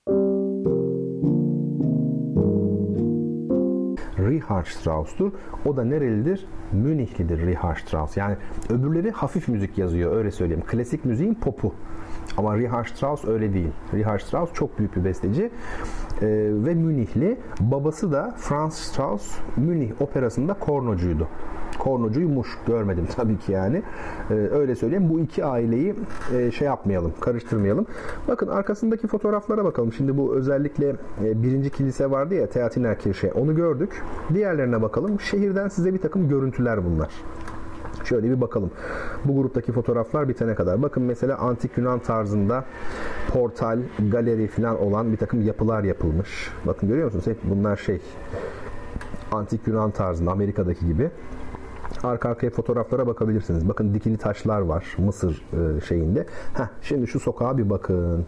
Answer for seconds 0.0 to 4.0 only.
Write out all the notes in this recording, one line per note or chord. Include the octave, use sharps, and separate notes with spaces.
G3 C4 G4 D5
C3 F3 C4 G4 A#4
D3 F3 A#3 D4
C3 D#3 A#3 D#4
G2 F3 G#3 D#4 A#4
D#3 A#3 F4
G3 C4 F4 C5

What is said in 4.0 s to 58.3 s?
Richard Strauss'tur. O da nerelidir? Münihlidir Richard Strauss. Yani öbürleri hafif müzik yazıyor öyle söyleyeyim. Klasik müziğin popu. Ama Richard Strauss öyle değil. Richard Strauss çok büyük bir besteci ee, ve Münihli. Babası da Franz Strauss Münih operasında kornocuydu. Kornocuymuş görmedim tabii ki yani. Ee, öyle söyleyeyim. Bu iki aileyi e, şey yapmayalım, karıştırmayalım. Bakın arkasındaki fotoğraflara bakalım. Şimdi bu özellikle e, birinci kilise vardı ya Teatiner Kirche. Onu gördük. Diğerlerine bakalım. Şehirden size bir takım görüntüler bunlar. Şöyle bir bakalım. Bu gruptaki fotoğraflar bitene kadar. Bakın mesela antik Yunan tarzında portal, galeri falan olan bir takım yapılar yapılmış. Bakın görüyor musunuz? Hep bunlar şey antik Yunan tarzında Amerika'daki gibi. Arka arkaya fotoğraflara bakabilirsiniz. Bakın dikili taşlar var Mısır e, şeyinde. Heh, şimdi şu sokağa bir bakın.